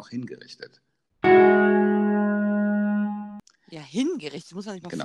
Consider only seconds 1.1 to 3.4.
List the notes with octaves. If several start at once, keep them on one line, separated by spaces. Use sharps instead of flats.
G#3 E4 F#4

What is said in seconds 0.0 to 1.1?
noch hingerichtet.